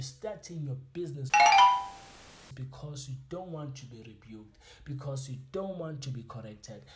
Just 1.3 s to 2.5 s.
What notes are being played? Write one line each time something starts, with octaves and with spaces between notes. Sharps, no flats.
G#5
F5
A5
G5
B5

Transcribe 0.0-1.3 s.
start in your business